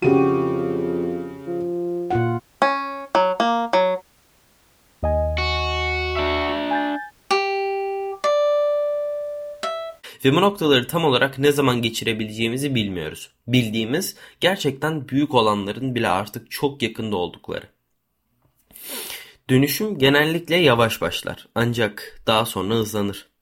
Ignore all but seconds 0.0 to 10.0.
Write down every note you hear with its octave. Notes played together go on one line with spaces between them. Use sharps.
F2 C#3 F#4 G4 D#7
F3
A#2 F4 F#5
C#4
F#3
A#3
F#3
D#2 D#5 G#5
F#4
D4 E5
G#5 G6 A6
G4
D5
E5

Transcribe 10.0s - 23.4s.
Ve bu noktaları tam olarak ne zaman geçirebileceğimizi bilmiyoruz. Bildiğimiz gerçekten büyük olanların bile artık çok yakında oldukları. Dönüşüm genellikle yavaş başlar ancak daha sonra hızlanır.